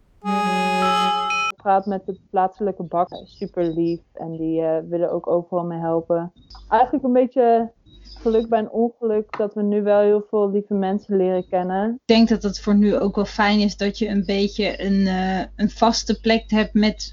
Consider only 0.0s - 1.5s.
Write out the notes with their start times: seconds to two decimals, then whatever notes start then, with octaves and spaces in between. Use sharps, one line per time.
0.24 G3 G#4
0.44 F#3
0.82 E6
1.30 D#7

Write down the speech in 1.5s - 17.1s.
praat met de plaatselijke bakker. Super lief. En die eh, willen ook overal mee helpen. Eigenlijk een beetje geluk bij een ongeluk dat we nu wel heel veel lieve mensen leren kennen. Ik denk dat het voor nu ook wel fijn is dat je een beetje een, eh, een vaste plek hebt met